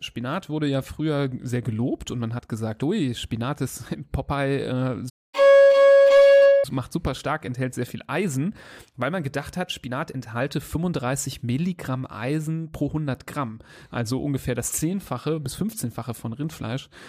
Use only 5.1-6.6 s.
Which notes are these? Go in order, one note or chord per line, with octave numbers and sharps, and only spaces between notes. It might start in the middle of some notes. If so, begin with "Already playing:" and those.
C#5
C#5
C#5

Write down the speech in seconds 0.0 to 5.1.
Spinat wurde ja früher sehr gelobt und man hat gesagt, ui, Spinat ist Popeye, äh,